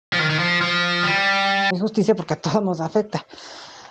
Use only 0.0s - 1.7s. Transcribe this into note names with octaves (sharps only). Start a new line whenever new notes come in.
F3
D#3
D#3
F3
F3
G3